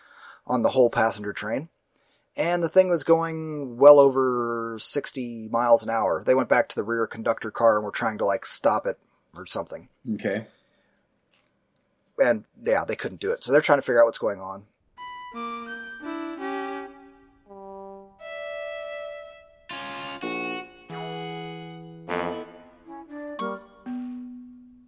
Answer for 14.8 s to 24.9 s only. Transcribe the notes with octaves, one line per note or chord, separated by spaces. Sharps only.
B5
A#3 D6
G6
D4 E4
C#4 G4
G3
D5 E5
C#4 F4
A#1 F#4
E3 G#4 F#5
F2 B3 E4 A4 D#5
C#4 E4
D4 D5
G3 A#3 C#6 F6
B3